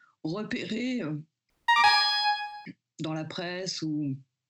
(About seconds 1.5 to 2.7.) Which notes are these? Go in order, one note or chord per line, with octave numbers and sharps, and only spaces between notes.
A#5
D6
G#5